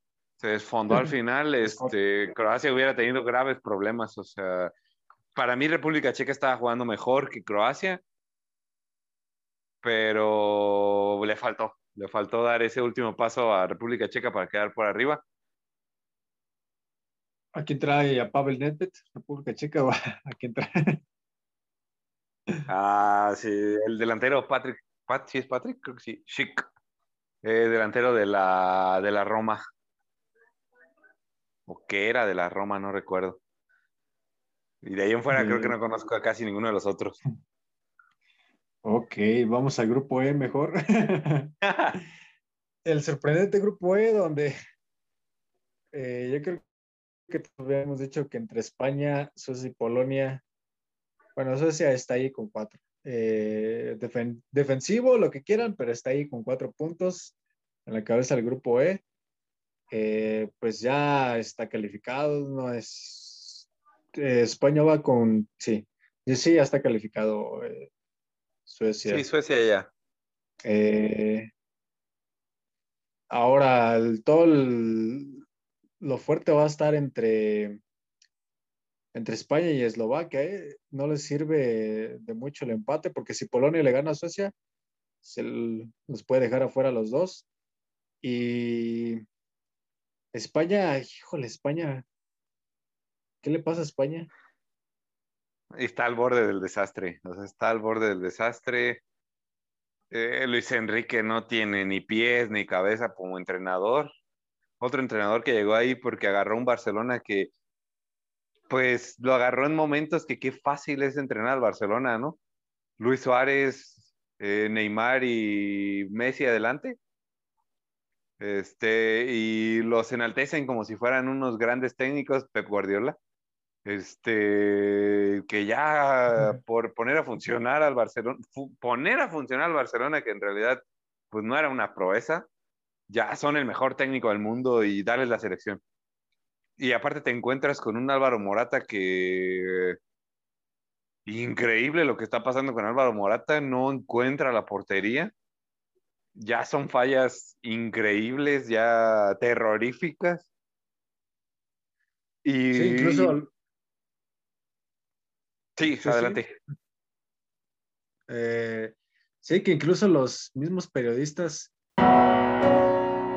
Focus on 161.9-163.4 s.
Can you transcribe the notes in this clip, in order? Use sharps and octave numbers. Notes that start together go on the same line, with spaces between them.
B1 A2 F#3 B3 E4
B2 F#3 C#4